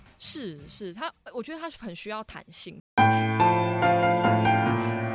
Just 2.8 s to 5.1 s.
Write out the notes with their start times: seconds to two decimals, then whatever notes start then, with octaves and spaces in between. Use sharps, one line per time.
2.98 A2 G5
3.40 F3 A5
3.82 F3 F5
4.03 F5
4.24 A2 F5
4.45 G5
4.66 A#2